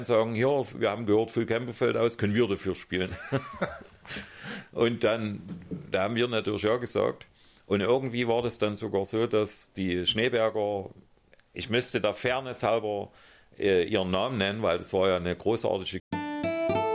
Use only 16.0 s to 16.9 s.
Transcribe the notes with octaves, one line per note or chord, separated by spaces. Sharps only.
D4
E4
G4
A4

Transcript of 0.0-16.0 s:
und sagen, ja, wir haben gehört, Phil Campbell fällt aus, können wir dafür spielen? und dann, da haben wir natürlich ja gesagt. Und irgendwie war das dann sogar so, dass die Schneeberger, ich müsste der Fairness halber äh, ihren Namen nennen, weil das war ja eine großartige